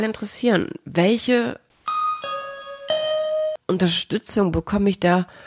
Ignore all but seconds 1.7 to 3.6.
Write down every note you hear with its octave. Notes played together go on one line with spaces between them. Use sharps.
D#6
C#5
D#5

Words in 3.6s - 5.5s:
Unterstützung bekomme ich da